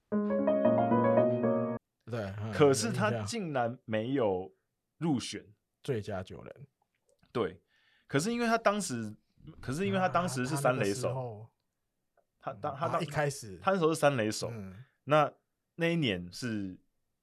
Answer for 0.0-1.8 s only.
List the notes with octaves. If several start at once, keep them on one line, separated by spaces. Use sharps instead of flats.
G#3
C#5
C#4
D#5
A#2 D#5
F5
A#2 B4
C#5
B2 D#5
A#3 C#5